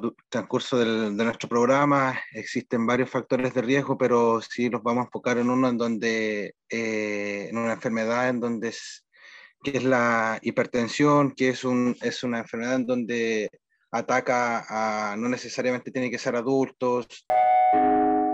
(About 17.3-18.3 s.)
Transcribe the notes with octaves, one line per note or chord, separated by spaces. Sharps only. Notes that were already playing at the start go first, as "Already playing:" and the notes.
Already playing: D#5 F#5
C4 D#4 G#4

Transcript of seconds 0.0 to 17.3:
el transcurso del, de nuestro programa, existen varios factores de riesgo, pero sí los vamos a enfocar en uno en donde, eh, en una enfermedad en donde es, que es la hipertensión, que es, un, es una enfermedad en donde ataca a, no necesariamente tiene que ser adultos,